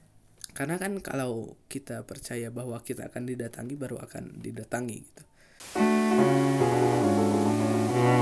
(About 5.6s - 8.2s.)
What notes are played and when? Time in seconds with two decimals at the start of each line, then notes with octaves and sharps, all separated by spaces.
5.75 A3 D4 F#4
6.11 F#4
6.18 C#3 C#4 F4
6.60 B2 F4 G#4
6.71 D4 F#4
6.82 F4 G#4
6.93 D4 F#4
7.03 G#2 C#4 F4
7.17 F#4 A4
7.31 F4 G#4
7.45 A2 D4 F#4
7.60 C#4 F4
7.69 F#4
7.74 C#4 F4
7.88 B2 F#4
7.96 F4
8.05 D4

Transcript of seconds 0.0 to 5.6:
karena kan kalau kita percaya bahwa kita akan didatangi baru akan didatangi gitu.